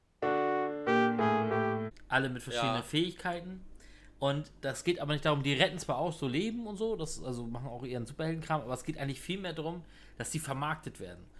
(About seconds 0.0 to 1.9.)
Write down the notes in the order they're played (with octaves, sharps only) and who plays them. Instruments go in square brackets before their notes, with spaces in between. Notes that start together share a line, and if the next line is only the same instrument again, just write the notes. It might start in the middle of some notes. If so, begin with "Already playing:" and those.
[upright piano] D3 D4 [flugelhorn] F#4
[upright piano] A#2 A#3 [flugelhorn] G4
[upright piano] A2 A3 [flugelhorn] G#4
[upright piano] A2 A3 [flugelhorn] G4